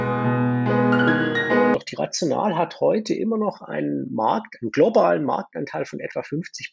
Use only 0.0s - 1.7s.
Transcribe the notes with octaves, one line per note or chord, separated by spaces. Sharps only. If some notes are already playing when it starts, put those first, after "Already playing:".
Already playing: B2 G#3 B3
B2
G#3 B3
F6
F#6
D#3 G#6
A#6
G#3 B3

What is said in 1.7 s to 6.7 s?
Doch die Rational hat heute immer noch einen Markt, einen globalen Marktanteil von etwa 50